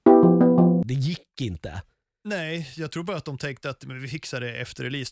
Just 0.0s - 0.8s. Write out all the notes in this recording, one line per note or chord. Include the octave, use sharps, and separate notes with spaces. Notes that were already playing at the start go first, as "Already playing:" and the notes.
B3 E4 G4
F3
B3
F3